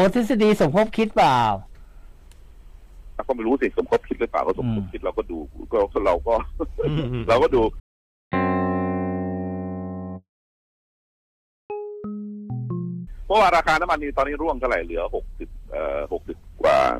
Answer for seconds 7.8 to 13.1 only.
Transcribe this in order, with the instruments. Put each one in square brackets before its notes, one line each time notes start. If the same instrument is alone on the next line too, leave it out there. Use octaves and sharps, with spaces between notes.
[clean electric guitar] F#2 C4
[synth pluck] G#4
G#3
B2
F3